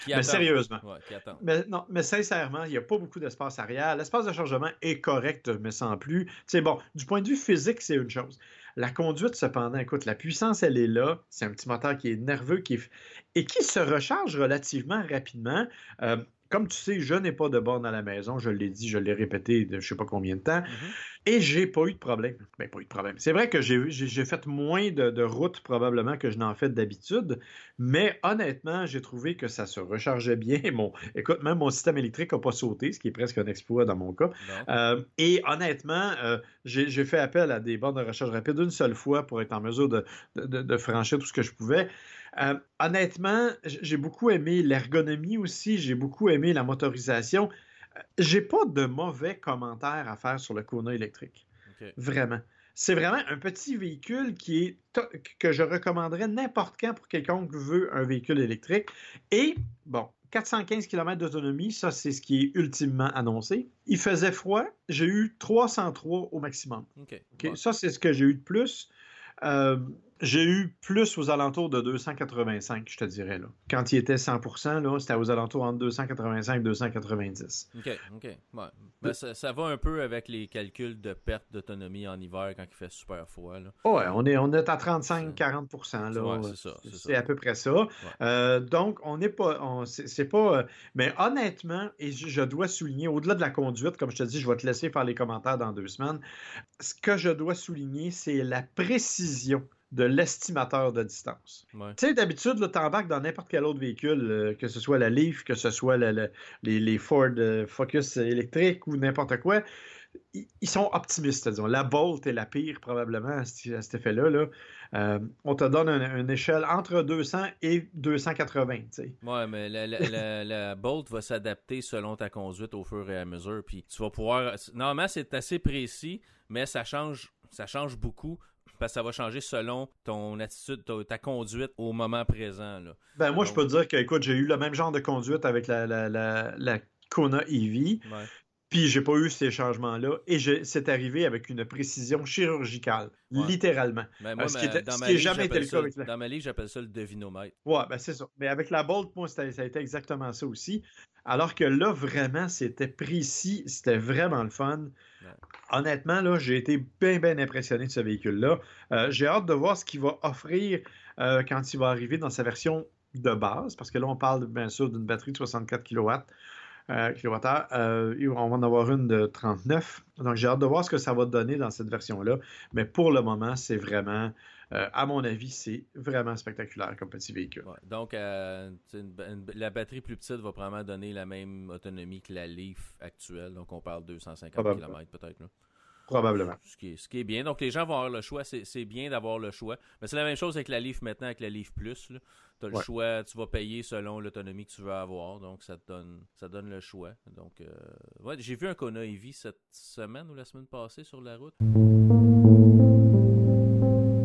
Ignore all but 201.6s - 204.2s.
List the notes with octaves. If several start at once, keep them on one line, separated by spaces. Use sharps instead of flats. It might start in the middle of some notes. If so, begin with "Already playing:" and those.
Already playing: A2
A2
A#3
A2
C4
G3
C4
C4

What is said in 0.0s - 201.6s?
mais sérieusement. mais, non, mais sincèrement, il n'y a pas beaucoup d'espace arrière. L'espace de chargement est correct, mais sans plus. C'est bon, du point de vue physique, c'est une chose. La conduite, cependant, écoute, la puissance, elle est là. C'est un petit moteur qui est nerveux qui et qui se recharge relativement rapidement. Euh, comme tu sais, je n'ai pas de borne à la maison, je l'ai dit, je l'ai répété de je sais pas combien de temps, mm-hmm. et j'ai pas eu de problème. Ben, pas eu de problème. C'est vrai que j'ai fait moins de, de routes probablement que je n'en fais d'habitude, mais honnêtement, j'ai trouvé que ça se rechargeait bien. Mon, écoute, même mon système électrique n'a pas sauté, ce qui est presque un exploit dans mon cas. Euh, et honnêtement, euh, j'ai fait appel à des bornes de recharge rapide une seule fois pour être en mesure de, de, de franchir tout ce que je pouvais. Euh, honnêtement, j'ai beaucoup aimé l'ergonomie aussi, j'ai beaucoup aimé la motorisation. Euh, j'ai pas de mauvais commentaires à faire sur le Kona électrique. Vraiment. C'est vraiment un petit véhicule qui est que je recommanderais n'importe quand pour quelqu'un qui veut un véhicule électrique. Et bon, 415 km d'autonomie, ça c'est ce qui est ultimement annoncé. Il faisait froid, j'ai eu 303 au maximum. Ça c'est ce que j'ai eu de plus. Euh, J'ai eu plus aux alentours de 285, je te dirais. Là. Quand il était 100%, là, c'était aux alentours entre 285 et 290. OK, OK. Ben, ça, va un peu avec les calculs de perte d'autonomie en hiver quand il fait super froid. Là. Ouais, on est, on est à 35-40%. là. c'est ça. C'est à peu près ça. Euh, donc, on n'est pas... C'est pas... Euh, mais honnêtement, et je dois souligner, au-delà de la conduite, comme je te dis, je vais te laisser faire les commentaires dans deux semaines, ce que je dois souligner, c'est la précision de l'estimateur de distance. Tu sais, d'habitude, tu embarques dans n'importe quel autre véhicule, euh, que ce soit la Leaf, que ce soit les, Ford euh, Focus électriques ou n'importe quoi, ils sont optimistes, disons. La Bolt est la pire, probablement, à, cet effet-là. Là. Euh, on te donne une, échelle entre 200 et 280, tu sais. Ouais, mais la, la Bolt va s'adapter selon ta conduite au fur et à mesure, puis tu vas pouvoir... Normalement, c'est assez précis, mais ça change ça change beaucoup parce que ça va changer selon ton attitude, ta, conduite au moment présent. Là. Ben moi, je peux te dire que écoute, j'ai eu le même genre de conduite avec la, la, la, Kona EV. Puis j'ai pas eu ces changements-là et c'est arrivé avec une précision chirurgicale, littéralement. Ben moi, ce qui, dans ma jamais été le cas avec Dans ma livre, j'appelle ça le devinomètre. Ouais, ben c'est ça. Mais avec la Bolt, moi, ça a été exactement ça aussi. Alors que là, vraiment, c'était précis, c'était vraiment le fun. Honnêtement, là, j'ai été bien, bien impressionné de ce véhicule-là. Euh, j'ai hâte de voir ce qu'il va offrir euh, quand il va arriver dans sa version de base, parce que là, on parle bien sûr d'une batterie de 64 kW. Euh, euh, on va en avoir une de 39. Donc, j'ai hâte de voir ce que ça va donner dans cette version-là. Mais pour le moment, c'est vraiment, euh, à mon avis, c'est vraiment spectaculaire comme petit véhicule. donc, la batterie plus petite va probablement donner la même autonomie que la Leaf actuelle. Donc, on parle de 250 km peut-être. Probablement. Ce qui, est, ce qui est bien. Donc, les gens vont avoir le choix. C'est bien d'avoir le choix. Mais c'est la même chose avec la Leaf maintenant, avec la Leaf Plus. Tu as le choix. Tu vas payer selon l'autonomie que tu veux avoir. Donc, ça te donne, ça donne le choix. Donc, euh, ouais, j'ai vu un Kona EV cette semaine ou la semaine passée sur la route.